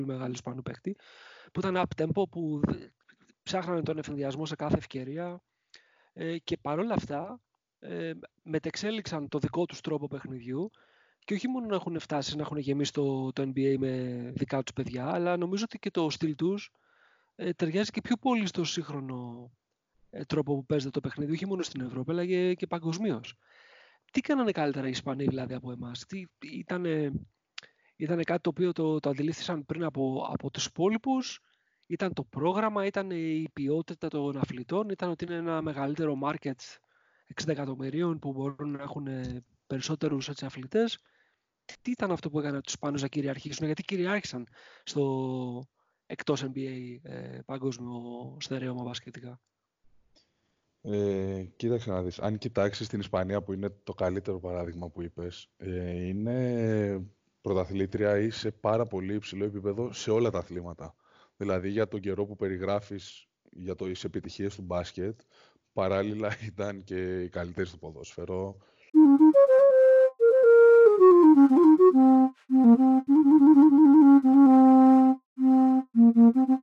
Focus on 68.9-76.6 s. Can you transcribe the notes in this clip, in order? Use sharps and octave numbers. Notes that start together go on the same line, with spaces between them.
D#4
C#4
D#4
C#5
C5
C#5
C5
A#4
C5
A#4
G#4
F#4
F4
D#4
C#4
C4
F4
D#4
F#4
C4
C4
A#3
C4
C#4
D#4
C#4
D#4
C#4
D#4
C#4
D#4
C#4
D#4
C#4
D#4
C#4
C4
C#4
C4
C4
A#3
A#3
C4
C4